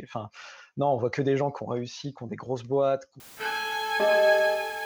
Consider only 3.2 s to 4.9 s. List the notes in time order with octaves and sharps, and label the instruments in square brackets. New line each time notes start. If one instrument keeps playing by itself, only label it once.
[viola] A4 G#5
[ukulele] G4 D#5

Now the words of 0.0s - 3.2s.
Enfin, non, on voit que des gens qui ont réussi, qui ont des grosses boîtes, qui